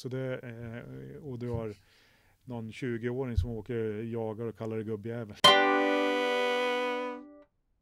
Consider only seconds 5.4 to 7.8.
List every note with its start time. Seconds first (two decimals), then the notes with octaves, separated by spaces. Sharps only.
5.44 B3 D4 G4 C6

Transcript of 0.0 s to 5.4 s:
Så det, eh, och du har någon 20-åring som åker jagar och kallar det gubbjävel.